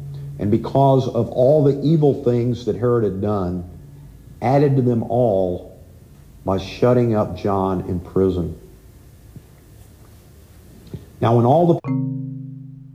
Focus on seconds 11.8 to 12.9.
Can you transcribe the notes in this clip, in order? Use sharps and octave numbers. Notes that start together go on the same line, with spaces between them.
C3 D#3 C4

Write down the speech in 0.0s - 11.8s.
and because of all the evil things that Herod had done, added to them all by shutting up John in prison. Now, when all the